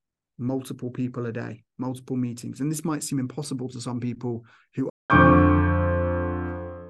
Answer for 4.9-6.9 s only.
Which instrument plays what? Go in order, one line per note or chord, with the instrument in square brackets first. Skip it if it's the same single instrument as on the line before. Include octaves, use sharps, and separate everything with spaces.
[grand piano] F2 D3 C#6 D6 G6